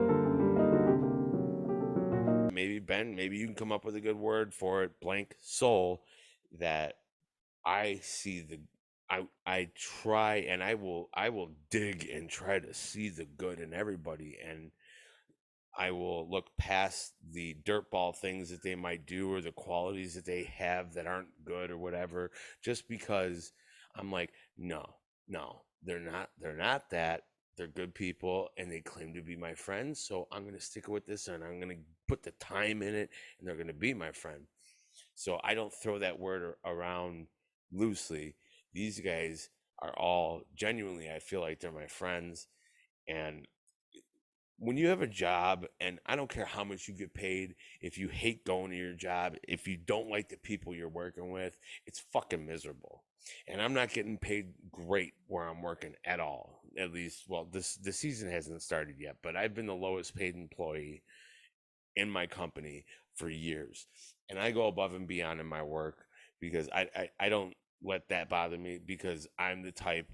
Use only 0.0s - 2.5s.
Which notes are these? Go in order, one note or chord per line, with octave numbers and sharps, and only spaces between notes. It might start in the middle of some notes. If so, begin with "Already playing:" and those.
Already playing: F#2 G3 A#3 A#4 C5
D3 A4
F#2
G3
A#3 D#4
D3 F#4
C3 G4
A#3 G4
C3
F#3
C3
A#3 G4
C3 A4
F#3
A#2 F#4
A#3 D#4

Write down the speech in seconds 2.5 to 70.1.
maybe ben maybe you can come up with a good word for it blank soul that I see the I I try and I will I will dig and try to see the good in everybody and I will look past the dirtball things that they might do or the qualities that they have that aren't good or whatever just because I'm like no no they're not they're not that. They're good people and they claim to be my friends so i'm going to stick with this and i'm going to put the time in it and they're going to be my friend so i don't throw that word around loosely. These guys are all genuinely i feel like they're my friends and eh, when you have a job and i don't care how much you get paid if you hate going to your job if you don't like the people you're working with it's fucking miserable. And i'm not getting paid great where i'm working at all at least well this the season hasn't started yet but i've been the lowest paid employee in my company for years and i go above and beyond in my work because i i, I don't let that bother me because i'm the type